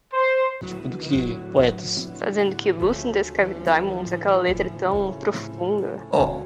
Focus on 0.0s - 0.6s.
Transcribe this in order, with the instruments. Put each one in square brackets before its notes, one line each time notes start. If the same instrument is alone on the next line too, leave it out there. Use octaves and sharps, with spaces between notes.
[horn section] C5